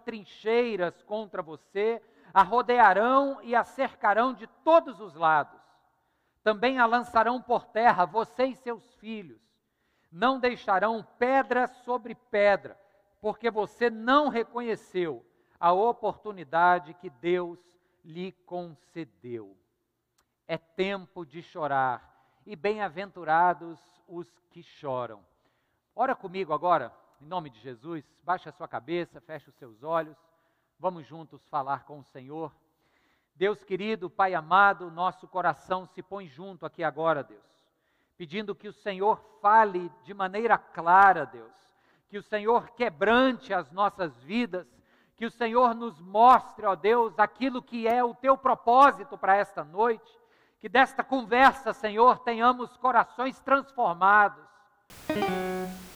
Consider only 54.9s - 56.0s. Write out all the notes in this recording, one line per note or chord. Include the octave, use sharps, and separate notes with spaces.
D#4
G#3
G4
F#3